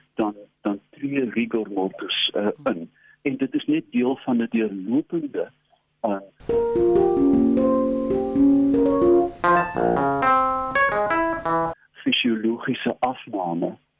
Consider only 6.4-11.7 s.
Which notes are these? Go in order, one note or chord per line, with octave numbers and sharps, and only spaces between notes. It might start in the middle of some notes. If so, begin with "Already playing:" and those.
A#4
F4
G4
C#4
A#3
C5
G4
C#4
A#4
C#5
F4
F3
A5
A#1
C#3
C4
C#5
G#3
E4
E3